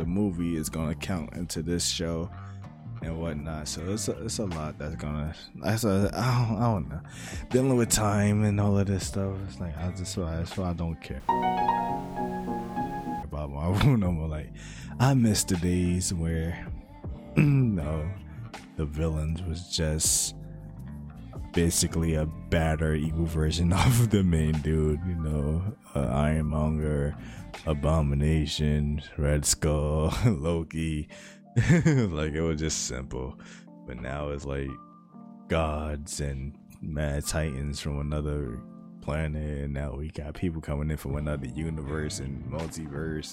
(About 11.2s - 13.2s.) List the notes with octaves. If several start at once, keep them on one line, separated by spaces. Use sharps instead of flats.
B2 F#3 A#5
F#5
B2 F#3 G#5
A#5
F5
C#3 F#3
B2 F#3 G#5
A#2 F#3
C#3 F3 G#5
A#2 F3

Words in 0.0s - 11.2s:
movie is gonna count into this show and whatnot. So it's a, it's a lot that's gonna. That's a, I don't, I don't know. Dealing with time and all of this stuff. It's like I just that's why I don't care